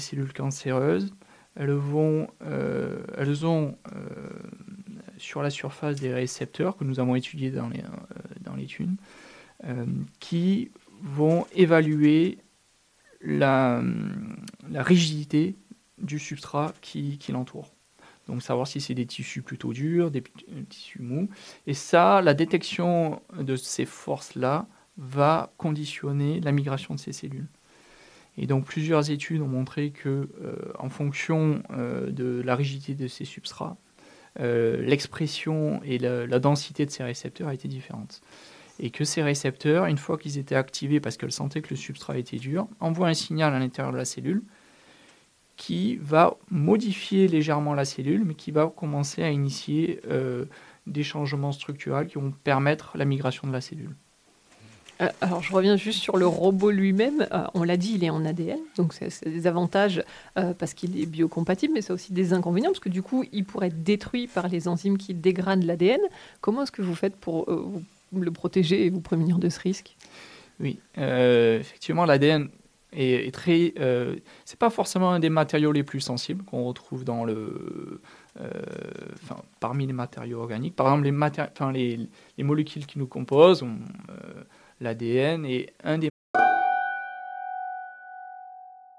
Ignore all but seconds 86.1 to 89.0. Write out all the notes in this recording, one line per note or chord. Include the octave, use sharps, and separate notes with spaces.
F#5 G5